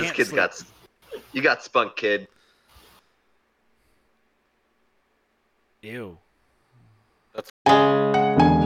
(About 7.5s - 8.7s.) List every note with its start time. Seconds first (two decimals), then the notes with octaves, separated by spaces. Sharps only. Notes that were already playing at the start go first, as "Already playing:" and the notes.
7.66 C#3 G#3 G#5
8.14 F#5
8.36 E1 D3 G#5